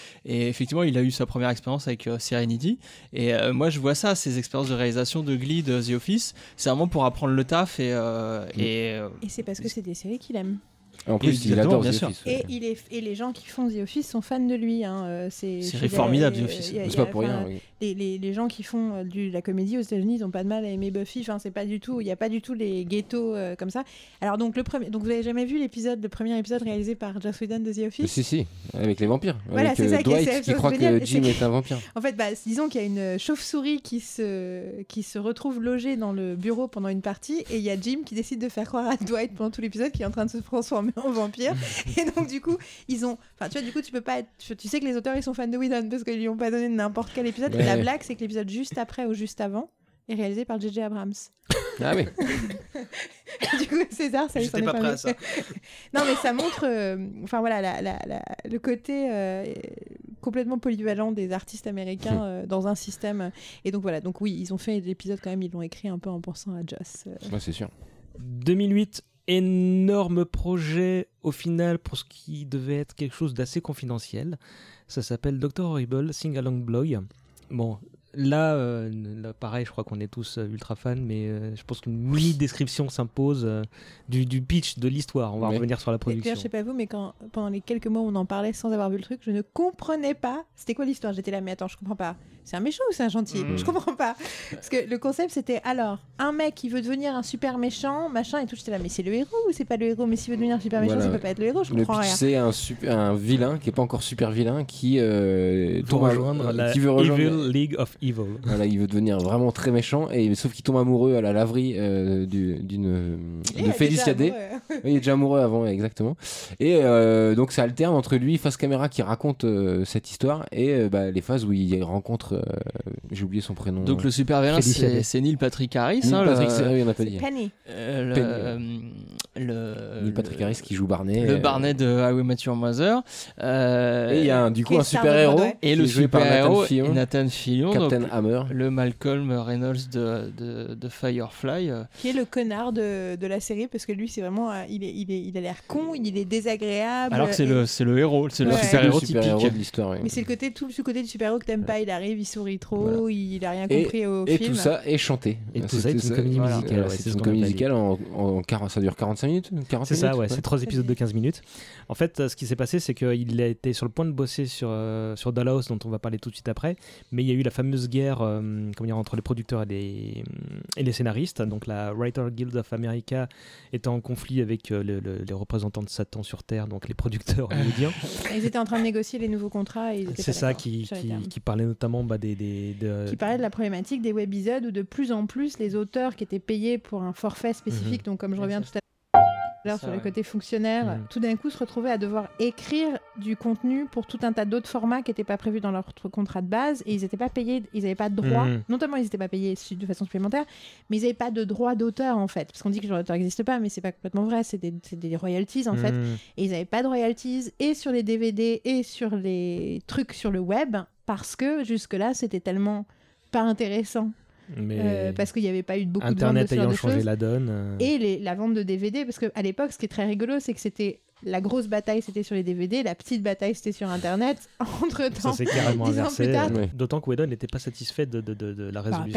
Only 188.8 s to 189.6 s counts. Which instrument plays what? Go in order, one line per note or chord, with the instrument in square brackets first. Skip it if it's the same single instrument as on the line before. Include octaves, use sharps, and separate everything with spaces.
[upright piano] F5 G5